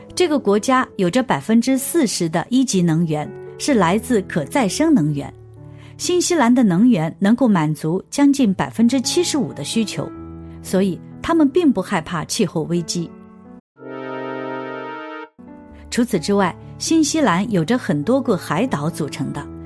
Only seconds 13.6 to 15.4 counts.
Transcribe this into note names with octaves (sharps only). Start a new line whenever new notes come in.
C3 D#4 A4 A#4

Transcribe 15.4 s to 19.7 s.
除此之外，新西兰有着很多个海岛组成的，